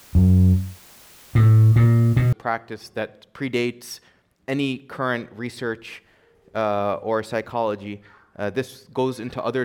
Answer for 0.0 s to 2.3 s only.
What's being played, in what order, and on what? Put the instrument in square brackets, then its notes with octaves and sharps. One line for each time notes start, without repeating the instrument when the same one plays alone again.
[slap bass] F#2
A2
A#2
B2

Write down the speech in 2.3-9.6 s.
practice that predates any current research uh, or psychology. Uh, this goes into other